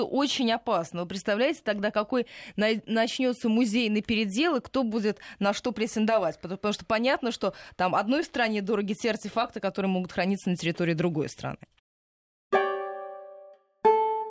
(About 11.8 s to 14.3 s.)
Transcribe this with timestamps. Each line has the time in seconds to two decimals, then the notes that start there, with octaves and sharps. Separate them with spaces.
12.52 G4 C#5 D5 G5
13.85 A4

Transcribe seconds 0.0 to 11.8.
очень опасно. Вы представляете тогда, какой начнется музейный передел и кто будет на что претендовать? Потому что понятно, что там одной стране дороги те артефакты, которые могут храниться на территории другой страны.